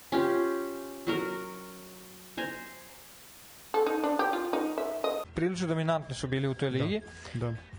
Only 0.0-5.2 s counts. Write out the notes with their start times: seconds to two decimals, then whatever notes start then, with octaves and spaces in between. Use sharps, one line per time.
0.12 C#4 F4 G4
1.07 F#3 F#4 A#4
2.37 C5 G#5 A#5
3.74 A4
3.86 D#4
4.03 D4
4.19 G4
4.33 F4
4.53 D#4
4.78 E5
5.04 D#5